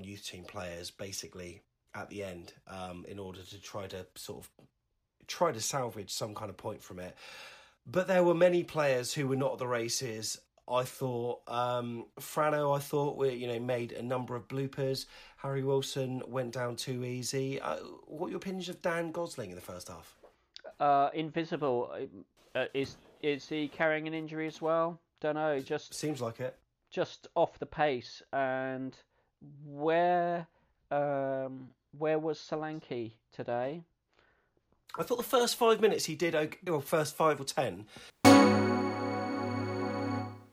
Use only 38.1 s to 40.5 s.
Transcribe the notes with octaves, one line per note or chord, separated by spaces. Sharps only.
G#2 B3 C#4 F#4 C#7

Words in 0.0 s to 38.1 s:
youth team players basically at the end um, in order to try to sort of try to salvage some kind of point from it. But there were many players who were not at the races. I thought um, Frano. I thought we you know made a number of bloopers. Harry Wilson went down too easy. Uh, what your opinions of Dan Gosling in the first half? Uh, invisible uh, is is he carrying an injury as well? Don't know. Just seems like it. Just off the pace. And where um, where was Solanke today? I thought the first five minutes he did okay, or first five or ten,